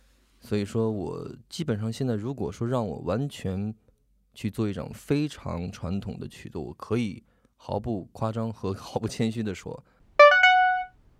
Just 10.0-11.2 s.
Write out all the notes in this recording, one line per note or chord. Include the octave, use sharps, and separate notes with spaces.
D5
F#5
F#5